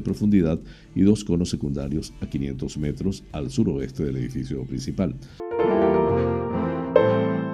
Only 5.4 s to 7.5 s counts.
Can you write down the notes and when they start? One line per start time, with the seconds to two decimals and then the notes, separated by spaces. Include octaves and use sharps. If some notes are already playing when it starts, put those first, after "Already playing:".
Already playing: F4 A4
5.51 A#4
5.59 E2 E3 G3 A#3 F4 A4
5.71 E4 G4
5.82 G4 A#4
5.94 G4 A#4
6.05 F2 C3 F3 A#3
6.51 F2 E3 A3 C4
6.96 A2 E3 G3 C4 A4 C5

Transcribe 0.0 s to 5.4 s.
de profundidad y dos conos secundarios a 500 metros al suroeste del edificio principal.